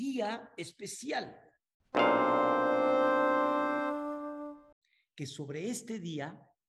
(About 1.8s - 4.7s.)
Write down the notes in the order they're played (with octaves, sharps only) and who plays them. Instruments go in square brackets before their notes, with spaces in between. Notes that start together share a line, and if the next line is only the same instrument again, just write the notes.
[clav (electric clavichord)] B1 A#2 F5 [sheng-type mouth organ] C4 C5 [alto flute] D4